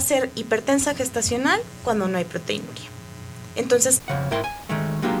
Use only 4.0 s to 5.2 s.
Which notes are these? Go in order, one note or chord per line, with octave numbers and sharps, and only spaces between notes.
F2 C#3 F#5
G#2 E4 A#4 G5 C6
G#5
D#3 G#3 A3
F#3 G#3 A#3 D4 F4 G4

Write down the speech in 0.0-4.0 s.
ser hipertensa gestacional cuando no hay proteinuria. Entonces,